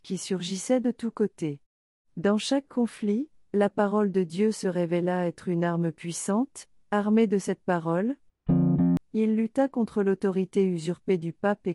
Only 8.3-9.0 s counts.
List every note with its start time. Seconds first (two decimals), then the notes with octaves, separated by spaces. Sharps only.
8.49 D3 F3 C4
8.78 F3 C4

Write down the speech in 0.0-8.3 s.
qui surgissaient de tous côtés. Dans chaque conflit, la parole de Dieu se révéla être une arme puissante, armée de cette parole,